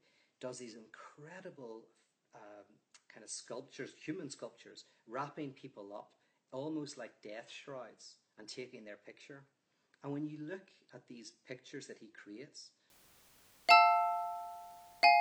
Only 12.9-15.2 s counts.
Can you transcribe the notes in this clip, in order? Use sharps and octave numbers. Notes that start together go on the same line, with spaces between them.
F5 A5 E6
F5 G#5